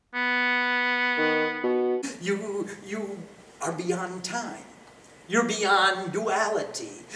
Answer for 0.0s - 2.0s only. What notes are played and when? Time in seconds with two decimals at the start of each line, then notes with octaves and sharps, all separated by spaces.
0.15 B3
1.18 D#3
1.64 B2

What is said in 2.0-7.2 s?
you you are beyond time. You're beyond duality.